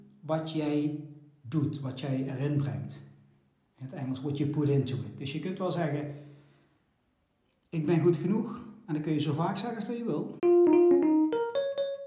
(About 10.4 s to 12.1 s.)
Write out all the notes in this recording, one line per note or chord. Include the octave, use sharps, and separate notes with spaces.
F4
D#4
F4
C#4
D#4
A#4
C#5
C#5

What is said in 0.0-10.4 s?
wat jij doet, wat jij erin brengt. In het Engels, what you put into it. Dus je kunt wel zeggen: ik ben goed genoeg, en dat kun je zo vaak zeggen als je wil.